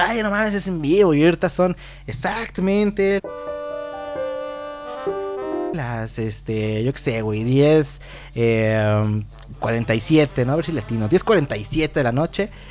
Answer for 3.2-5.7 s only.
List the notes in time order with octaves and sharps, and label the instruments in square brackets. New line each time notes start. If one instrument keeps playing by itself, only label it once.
[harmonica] D4 [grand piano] B4
[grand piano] D5
D#5
G5
D5
C5
[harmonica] B3
C4
[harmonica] D4 [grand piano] G4
[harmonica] C4
[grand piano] D#4
F4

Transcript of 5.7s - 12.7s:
las, este, yo qué sé, güey, 10, eh, 47, ¿no? A ver si latino. 10.47 de la noche